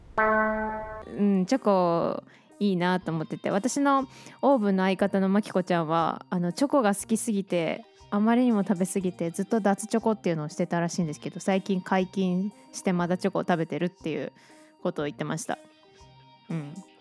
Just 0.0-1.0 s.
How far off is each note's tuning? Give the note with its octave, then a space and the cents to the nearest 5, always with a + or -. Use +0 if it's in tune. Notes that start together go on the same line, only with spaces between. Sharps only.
A3 -30